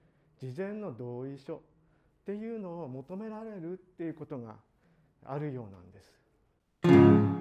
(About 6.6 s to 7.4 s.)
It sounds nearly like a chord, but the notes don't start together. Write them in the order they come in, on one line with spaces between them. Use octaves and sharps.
F3 C#3 G#2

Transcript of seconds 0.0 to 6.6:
事前の同意書っていうのを求められるっていうことがあるようなんです。